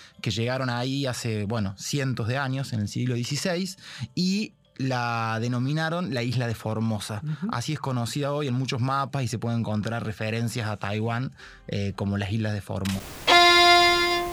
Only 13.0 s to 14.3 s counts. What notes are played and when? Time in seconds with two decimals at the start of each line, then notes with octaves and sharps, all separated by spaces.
13.27 F4 F5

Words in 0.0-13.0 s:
que llegaron ahí hace, bueno, cientos de años, en el siglo XVI, y la denominaron la isla de Formosa. Así es conocida hoy en muchos mapas y se pueden encontrar referencias a Taiwán eh, como las islas de Formosa.